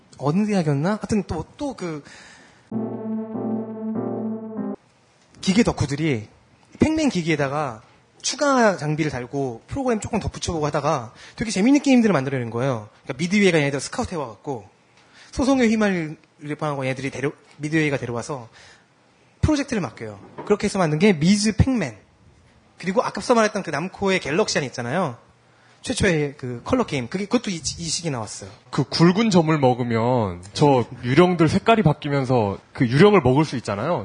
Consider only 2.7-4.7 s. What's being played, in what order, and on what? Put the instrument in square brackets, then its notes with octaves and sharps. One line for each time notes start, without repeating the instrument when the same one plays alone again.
[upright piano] A#2 G3 C4 [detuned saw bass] A3
[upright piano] A#2 G3 C4
[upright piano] A#2 G3 C4 [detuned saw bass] A3
[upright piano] G3 C4 [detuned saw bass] G#3